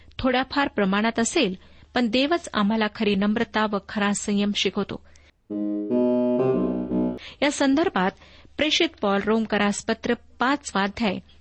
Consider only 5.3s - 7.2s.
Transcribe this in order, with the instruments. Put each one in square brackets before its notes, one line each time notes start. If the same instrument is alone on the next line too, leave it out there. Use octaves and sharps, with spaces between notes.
[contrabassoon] G#2
B2
C3
B1
B1